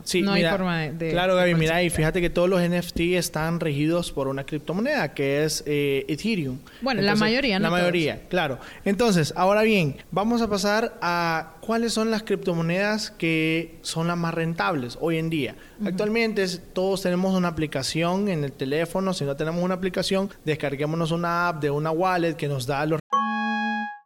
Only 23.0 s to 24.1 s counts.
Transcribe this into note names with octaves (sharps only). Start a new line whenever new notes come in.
A3 G#5 C#6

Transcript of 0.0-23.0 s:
sí, no mira, hay forma de... de- claro, Gaby, mira, y fíjate que todos los NFT están regidos por una criptomoneda que es eh, Ethereum. Bueno, la mayoría, no La todos. mayoría, claro. Entonces, ahora bien, vamos a pasar a cuáles son las criptomonedas que son las más rentables hoy en día. Actualmente es- todos tenemos una aplicación en el teléfono. Si no tenemos una aplicación, descarguémonos una app de una wallet que nos da los